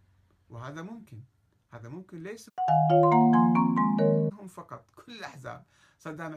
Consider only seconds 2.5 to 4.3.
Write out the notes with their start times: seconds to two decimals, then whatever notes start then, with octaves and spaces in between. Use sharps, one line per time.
2.58 F#5
2.68 D#3 F5 G#5
2.90 F4 C#5 F5
3.03 C6
3.12 A#3 F#5 A#5
3.33 F3 G#5 C6
3.55 C4 A#5 C#6
3.76 G#3 G#5 C6
3.99 D#3 A#4 C#5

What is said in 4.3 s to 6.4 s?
هم فقط كل الأحزاب. صدام